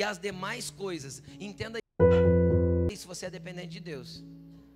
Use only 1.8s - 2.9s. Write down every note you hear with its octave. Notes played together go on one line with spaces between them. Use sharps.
F2 B4
F2
F2